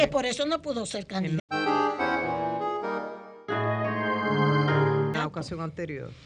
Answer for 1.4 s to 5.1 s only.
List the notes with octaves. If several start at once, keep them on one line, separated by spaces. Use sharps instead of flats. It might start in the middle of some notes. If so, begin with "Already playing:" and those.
G#2 D#3 G5 E6 G6
D4 G4 G#4
E2 C#4 E4 C5 F#5
A#2 E3
G#4
G3 A#3 D#4 A#4
A2 F#4 G#4 D#5
G#2 C#5 C6 G6
D3 G#4
A2 G4 G#4 A#4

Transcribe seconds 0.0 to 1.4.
Que por eso no pudo ser candidato.